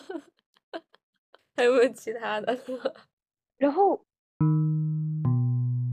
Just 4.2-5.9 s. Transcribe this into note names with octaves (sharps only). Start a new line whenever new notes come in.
D#3
B2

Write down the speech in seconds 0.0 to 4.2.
还有没有其他的？然后